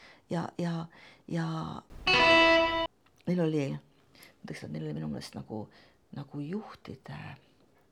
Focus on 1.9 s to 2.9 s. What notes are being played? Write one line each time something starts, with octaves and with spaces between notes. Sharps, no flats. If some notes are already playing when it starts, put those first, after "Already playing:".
F#4
B3
E4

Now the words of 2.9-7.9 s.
neil oli, ma ütleks, et neil oli minu meelest nagu, nagu juhtide